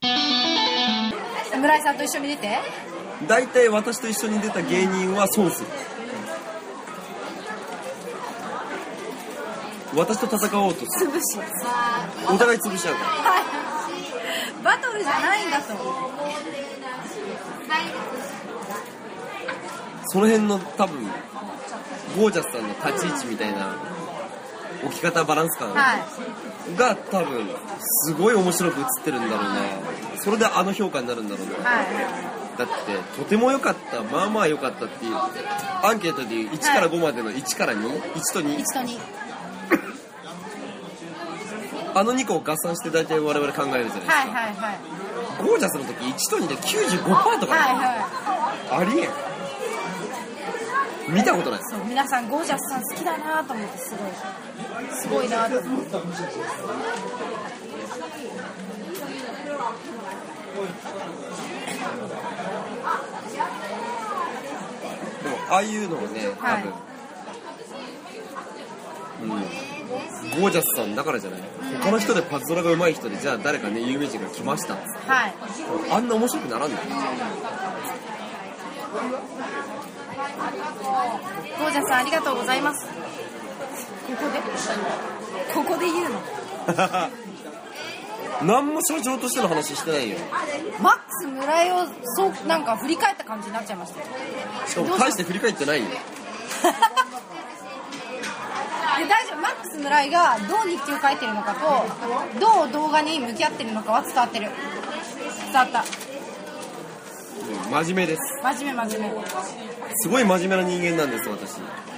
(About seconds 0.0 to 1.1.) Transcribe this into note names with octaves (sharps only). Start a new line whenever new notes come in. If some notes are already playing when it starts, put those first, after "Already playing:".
B3
D4
B3
E4
A4
B4
B3
A3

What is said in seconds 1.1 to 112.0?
村井さんと一緒に出て。大体私と一緒に出た芸人は損する。私と戦おうと潰し。お互い潰しちゃう。からはい。バトルじゃないんだと。その辺の多分ゴージャスさんの立ち位置みたいな置き方バランス感。はい。が多分すごい面白く映ってるんだろうなそれであの評価になるんだろうなはい。だってとても良かった。まあまあ良かったっていうアンケートでいう1から5までの1から21と2一度に あの2個を合算して大体我々考えるじゃないですか、はいはいはい。ゴージャスの時1と2で95%とか、はいはありえん 見たことない。いそう皆さんゴージャスさん好きだなと思ってすごい。すごいなと思って。でもああいうのをね多分、はいうん、ゴージャスさんだからじゃない？他の人でパズドラが上手い人でじゃあ誰かね有名人が来ました。はい。あんな面白くならん。のゴージャスさんありがとうございます。ここで？ここで言うの？何も社長としての話してないよ。マックス村井をそうなんか振り返った感じになっちゃいました。よしかも大して振り返ってないよ。で大丈夫。マックス村井がどう日記を書いてるのかとどう動画に向き合ってるのかは伝わってる。伝わった真面目です。真面目真面目。すごい真面目な人間なんです私。